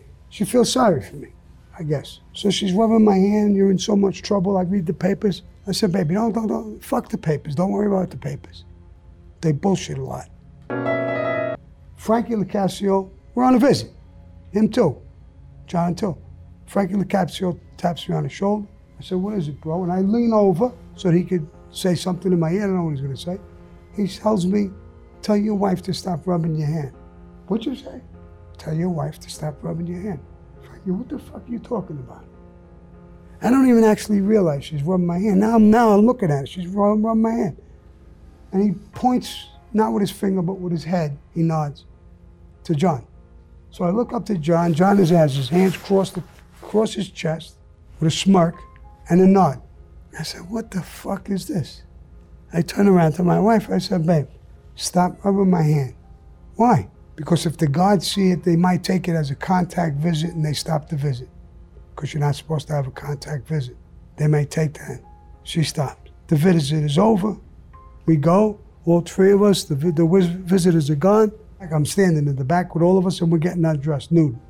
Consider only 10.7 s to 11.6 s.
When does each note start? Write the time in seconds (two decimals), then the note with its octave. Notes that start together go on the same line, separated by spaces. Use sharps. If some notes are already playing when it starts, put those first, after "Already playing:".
Already playing: B2 A#3 C#4 C#5
10.86 E5
11.08 E5
11.15 D#5
11.25 E5
11.34 D#5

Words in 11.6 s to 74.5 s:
Frankie Locascio, we're on a visit. Him too. John too. Frankie Locascio taps me on the shoulder. I said, what is it, bro? And I lean over so that he could say something in my ear. I don't know what he's going to say. He tells me, tell your wife to stop rubbing your hand. What'd you say? Tell your wife to stop rubbing your hand. Frankie, what the fuck are you talking about? I don't even actually realize she's rubbing my hand. Now I'm now I'm looking at it. She's rubbing, rubbing my hand. And he points, not with his finger, but with his head, he nods to John. So I look up to John. John is, has his hands crossed across his chest with a smirk and a nod. I said, What the fuck is this? I turn around to my wife. I said, Babe, stop rubbing my hand. Why? Because if the guards see it, they might take it as a contact visit and they stop the visit. Because you're not supposed to have a contact visit. They may take that. She stopped. The visit is over. We go, all three of us, the, the visitors are gone. Like I'm standing in the back with all of us and we're getting undressed, nude.